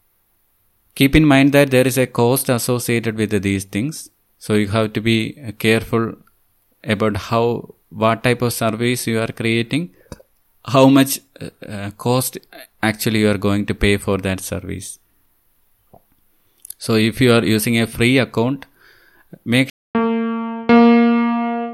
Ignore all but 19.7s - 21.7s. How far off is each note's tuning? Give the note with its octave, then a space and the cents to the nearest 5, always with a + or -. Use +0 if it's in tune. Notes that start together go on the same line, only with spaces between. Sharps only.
A#3 -40
A#3 +10